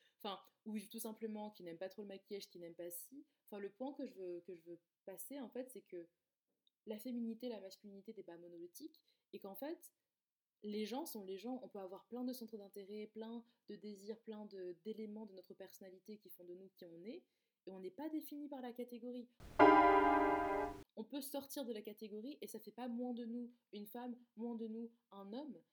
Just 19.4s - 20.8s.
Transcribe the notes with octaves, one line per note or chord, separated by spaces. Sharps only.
D4 D#4 G4 G#4 F5 B5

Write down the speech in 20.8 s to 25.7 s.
On peut sortir de la catégorie et ça fait pas moins de nous une femme, moins de nous un homme.